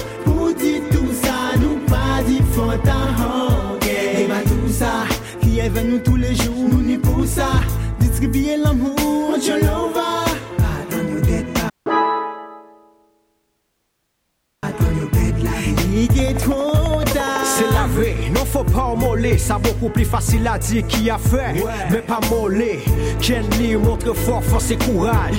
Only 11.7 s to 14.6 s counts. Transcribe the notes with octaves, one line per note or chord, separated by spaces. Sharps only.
E4 G#4 A4 D5 G#5 B5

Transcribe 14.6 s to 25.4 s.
Est trop tard. C'est la vie, non faut pas moller. Ça beaucoup plus facile à dire qui a fait, mais pas moller. Quel lit montre fort, force et courage.